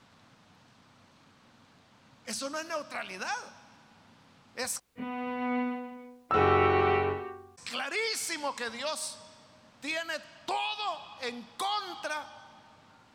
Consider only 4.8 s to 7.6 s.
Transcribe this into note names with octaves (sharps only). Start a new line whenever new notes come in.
B3
F#1 F#4 G4 E6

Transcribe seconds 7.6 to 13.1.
clarísimo que Dios tiene todo en contra